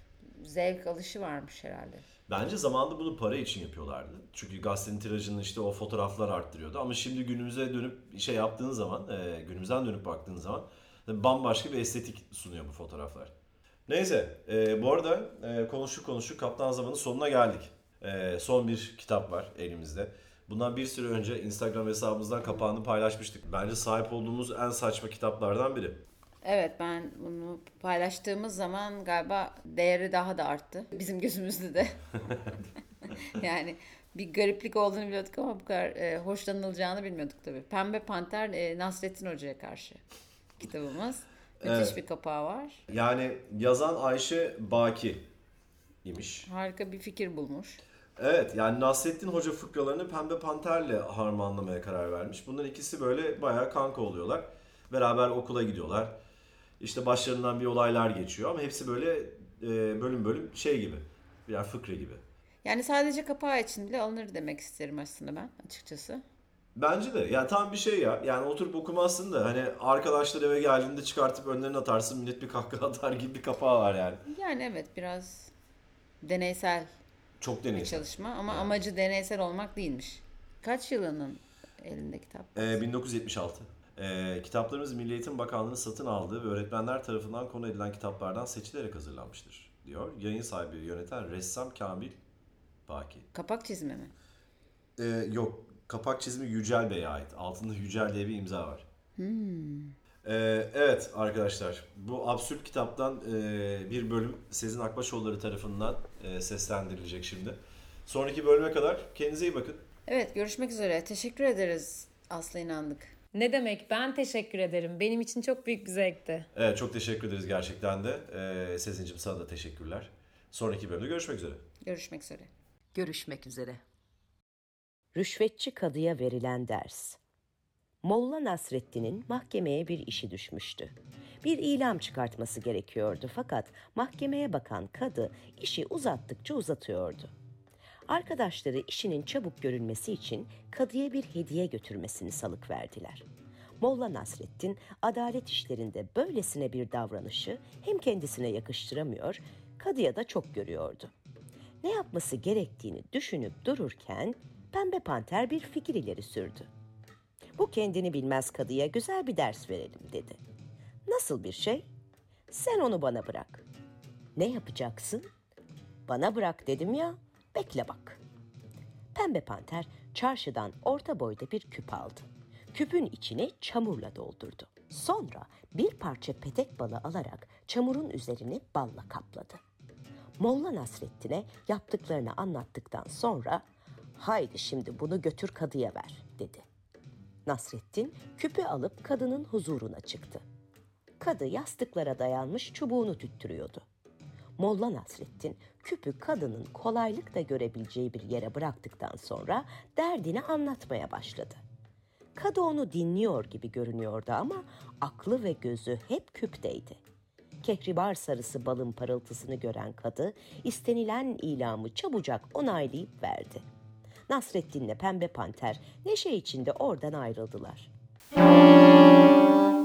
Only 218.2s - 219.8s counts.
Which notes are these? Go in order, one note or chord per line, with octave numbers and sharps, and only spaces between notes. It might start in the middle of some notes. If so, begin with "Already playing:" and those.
F3 G3 C#4 D4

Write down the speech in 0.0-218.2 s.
zevk alışı varmış herhalde. Bence zamanında bunu para için yapıyorlardı. Çünkü gazetenin tirajını işte o fotoğraflar arttırıyordu. Ama şimdi günümüze dönüp şey yaptığın zaman, e, günümüzden dönüp baktığın zaman bambaşka bir estetik sunuyor bu fotoğraflar. Neyse, e, bu arada e, konuştuk konuştuk Kaptan Zaman'ın sonuna geldik. E, son bir kitap var elimizde. Bundan bir süre önce Instagram hesabımızdan kapağını paylaşmıştık. Bence sahip olduğumuz en saçma kitaplardan biri. Evet ben bunu paylaştığımız zaman galiba değeri daha da arttı. Bizim gözümüzde de. yani bir gariplik olduğunu biliyorduk ama bu kadar e, hoşlanılacağını bilmiyorduk tabii. Pembe Panter e, Nasrettin Hoca'ya karşı kitabımız. Müthiş Evet. bir kapağı var. Yani yazan Ayşe Baki imiş. Harika bir fikir bulmuş. Evet yani Nasrettin Hoca fıkralarını Pembe Panter'le harmanlamaya karar vermiş. Bunlar ikisi böyle bayağı kanka oluyorlar. Beraber okula gidiyorlar. İşte başlarından bir olaylar geçiyor ama hepsi böyle e, bölüm bölüm şey gibi. Birer fıkra gibi. Yani sadece kapağı için bile alınır demek isterim aslında ben açıkçası. Bence de. Yani tam bir şey ya. Yani oturup okumazsın da hani arkadaşlar eve geldiğinde çıkartıp önlerine atarsın millet bir kahkaha atar gibi bir kapağı var yani. Yani evet biraz deneysel Çok bir deneysel. çalışma ama amacı deneysel olmak değilmiş. Kaç yılının elinde kitap? Ee, 1976. Ee, kitaplarımız Milli Eğitim Bakanlığı'nın satın aldığı ve öğretmenler tarafından konu edilen kitaplardan seçilerek hazırlanmıştır, diyor. Yayın sahibi yöneten ressam Kamil Baki. Kapak çizimi mi? Ee, yok, kapak çizimi Yücel Bey'e ait. Altında Yücel diye bir imza var. Ee, evet arkadaşlar, bu absürt kitaptan e, bir bölüm Sezin Akbaşoğulları tarafından e, seslendirilecek şimdi. Sonraki bölüme kadar kendinize iyi bakın. Evet görüşmek üzere. Teşekkür ederiz Aslı inandık. Ne demek ben teşekkür ederim. Benim için çok büyük bir zevkti. Evet çok teşekkür ederiz gerçekten de. Ee, Sezin'cim sana da teşekkürler. Sonraki bölümde görüşmek üzere. Görüşmek üzere. Görüşmek üzere. Rüşvetçi kadıya verilen ders. Molla Nasreddin'in mahkemeye bir işi düşmüştü. Bir ilam çıkartması gerekiyordu fakat mahkemeye bakan kadı işi uzattıkça uzatıyordu. Arkadaşları işinin çabuk görülmesi için kadıya bir hediye götürmesini salık verdiler. Molla Nasreddin adalet işlerinde böylesine bir davranışı hem kendisine yakıştıramıyor, kadıya da çok görüyordu. Ne yapması gerektiğini düşünüp dururken Pembe Panter bir fikir ileri sürdü. Bu kendini bilmez kadıya güzel bir ders verelim dedi. Nasıl bir şey? Sen onu bana bırak. Ne yapacaksın? Bana bırak dedim ya, bekle bak. Pembe Panter çarşıdan orta boyda bir küp aldı. Küpün içini çamurla doldurdu. Sonra bir parça petek balı alarak çamurun üzerini balla kapladı. Molla Nasreddin'e yaptıklarını anlattıktan sonra haydi şimdi bunu götür kadıya ver dedi. Nasreddin küpü alıp kadının huzuruna çıktı. Kadı yastıklara dayanmış çubuğunu tüttürüyordu. Molla Nasreddin küpü kadının kolaylıkla görebileceği bir yere bıraktıktan sonra derdini anlatmaya başladı. Kadı onu dinliyor gibi görünüyordu ama aklı ve gözü hep küpteydi. Kehribar sarısı balın parıltısını gören kadı istenilen ilamı çabucak onaylayıp verdi. Nasreddin'le Pembe Panter neşe içinde oradan ayrıldılar.